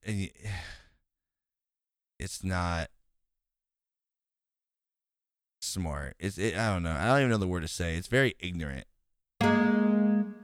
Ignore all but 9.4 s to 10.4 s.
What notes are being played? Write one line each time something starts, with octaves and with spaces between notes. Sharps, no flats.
G#3 A#3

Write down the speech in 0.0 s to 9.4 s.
it, it's not smart. It's it, I don't know. I don't even know the word to say. It's very ignorant.